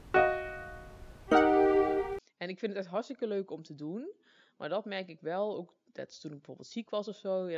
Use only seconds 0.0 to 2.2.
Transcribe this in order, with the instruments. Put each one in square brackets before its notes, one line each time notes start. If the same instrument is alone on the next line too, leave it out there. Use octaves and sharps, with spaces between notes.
[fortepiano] F#4 D#5 F5
[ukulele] D#4 [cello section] G4 [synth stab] A#4 F#5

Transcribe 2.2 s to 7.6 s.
En ik vind het echt hartstikke leuk om te doen. Maar dat merk ik wel, ook dat toen ik bijvoorbeeld ziek was of zo, ja,